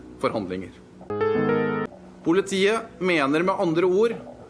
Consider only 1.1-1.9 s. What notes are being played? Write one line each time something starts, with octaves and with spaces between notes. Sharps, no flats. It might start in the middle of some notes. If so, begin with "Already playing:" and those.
Already playing: G#2 G#4
A4
D#3 G#3 B3
A#4